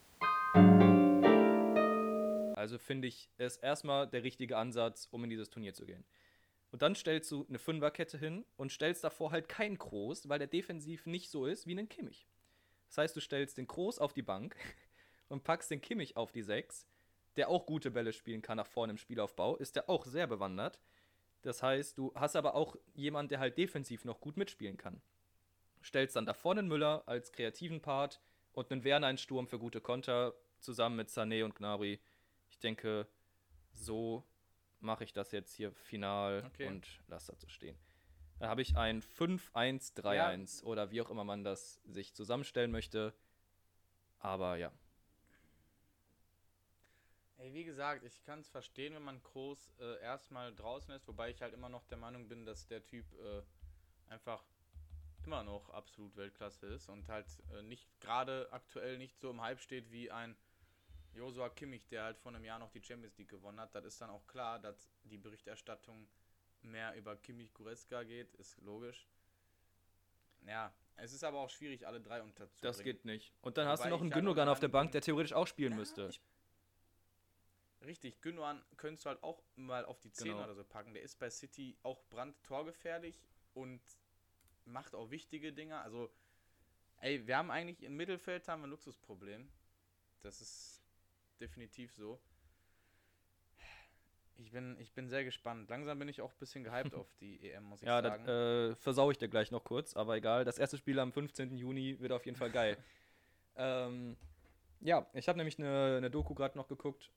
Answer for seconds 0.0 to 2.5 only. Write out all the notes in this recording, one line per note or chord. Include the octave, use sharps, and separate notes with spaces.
C6 D#6 G6
G#2 F#3 D4 F5
G4 C5 C#5
A3 E4 G4 A#4 D5 F5
D#5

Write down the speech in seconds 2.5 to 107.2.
Also finde ich, ist erstmal der richtige Ansatz, um in dieses Turnier zu gehen. Und dann stellst du eine Fünferkette hin und stellst davor halt keinen Kroos, weil der defensiv nicht so ist wie einen Kimmich. Das heißt, du stellst den Kroos auf die Bank und packst den Kimmich auf die 6, der auch gute Bälle spielen kann nach vorne im Spielaufbau, ist der auch sehr bewandert. Das heißt, du hast aber auch jemanden, der halt defensiv noch gut mitspielen kann. Stellst dann da vorne einen Müller als kreativen Part und einen Werner in Sturm für gute Konter zusammen mit Sané und Gnabry. Ich denke, so mache ich das jetzt hier final Okay. und lasse so stehen. Dann habe ich ein 5-1-3-1 oder wie auch immer man das sich zusammenstellen möchte. Aber ja. Ey, wie gesagt, ich kann es verstehen, wenn man Kroos äh, erstmal draußen ist, wobei ich halt immer noch der Meinung bin, dass der Typ äh, einfach immer noch absolut Weltklasse ist und halt äh, nicht gerade aktuell nicht so im Hype steht wie ein Josua Kimmich, der halt vor einem Jahr noch die Champions League gewonnen hat. Das ist dann auch klar, dass die Berichterstattung mehr über Kimmich Goretzka geht, ist logisch. Ja, es ist aber auch schwierig, alle drei unterzubringen. Das geht nicht. Und dann hast du Wobei noch einen halt Gündogan auf der Bank, der theoretisch auch spielen Ja, müsste. ich- Richtig, Gündogan könntest du halt auch mal auf die 10 Genau. oder so packen. Der ist bei City auch brandtorgefährlich und macht auch wichtige Dinge. Also, ey, wir haben eigentlich im Mittelfeld haben wir ein Luxusproblem. Das ist definitiv so. Ich bin, ich bin sehr gespannt. Langsam bin ich auch ein bisschen gehypt auf die EM, muss ich Ja, sagen. äh, versau ich dir gleich noch kurz, aber egal. Das erste Spiel am 15. Juni wird auf jeden Fall geil. ähm, ja, ich habe nämlich eine, eine Doku gerade noch geguckt.